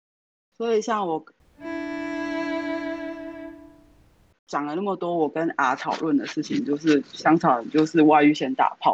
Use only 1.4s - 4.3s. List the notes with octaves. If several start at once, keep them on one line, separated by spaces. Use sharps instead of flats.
D4 E4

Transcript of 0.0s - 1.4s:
所以，像我